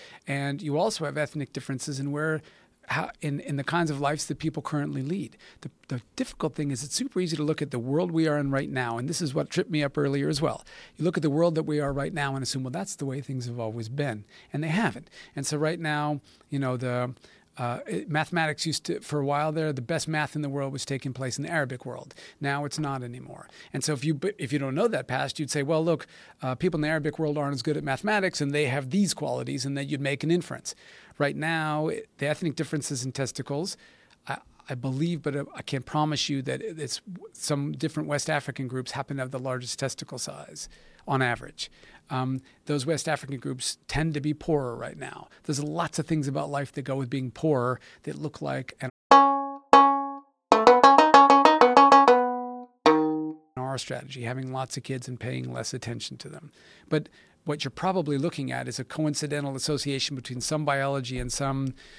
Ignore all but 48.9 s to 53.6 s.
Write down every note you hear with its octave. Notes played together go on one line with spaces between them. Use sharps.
C#4
C#4
A3
B3
C#4
D#4
C#4
C#4
D#4
B3
C#4
C#4
B3
D#3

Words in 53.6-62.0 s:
R strategy, having lots of kids and paying less attention to them. But what you're probably looking at is a coincidental association between some biology and some